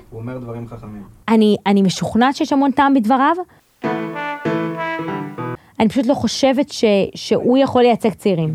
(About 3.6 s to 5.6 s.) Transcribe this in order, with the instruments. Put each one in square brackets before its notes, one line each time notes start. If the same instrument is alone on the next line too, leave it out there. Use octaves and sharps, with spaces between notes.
[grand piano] E3 A3 [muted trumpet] B3
[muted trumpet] D4
[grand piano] E3 A3
[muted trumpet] E4
[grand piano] E3
D3 G3
B2 E3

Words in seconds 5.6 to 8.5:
אני פשוט לא חושבת ש, שהוא יכול לייצג צעירים.